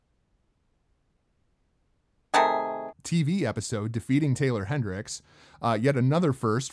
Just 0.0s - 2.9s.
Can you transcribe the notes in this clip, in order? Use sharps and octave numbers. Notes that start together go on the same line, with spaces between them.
C3 D#3 A3 G#4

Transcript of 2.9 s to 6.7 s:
TV episode, defeating Taeler Hendrix. Uh, yet another first